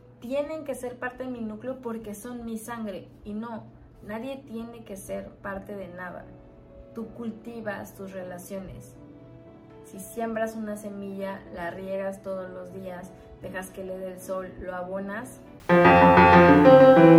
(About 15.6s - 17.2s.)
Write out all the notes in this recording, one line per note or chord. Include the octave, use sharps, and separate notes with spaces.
F3
F2
F2
F2
F3
D3
C4
C4
E3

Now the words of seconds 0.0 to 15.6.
tienen que ser parte de mi núcleo porque son mi sangre. Y no, nadie tiene que ser parte de nada. Tú cultivas tus relaciones. Si siembras una semilla, la riegas todos los días, dejas que le dé el sol, lo abonas,